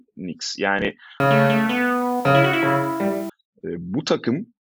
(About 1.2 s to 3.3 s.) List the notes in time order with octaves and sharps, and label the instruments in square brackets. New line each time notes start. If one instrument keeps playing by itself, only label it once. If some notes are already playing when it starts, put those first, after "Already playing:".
Already playing: [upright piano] C#3
[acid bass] A3
A3
B3
[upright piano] C#3
[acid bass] E4
F#4
E4
[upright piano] C#3
G3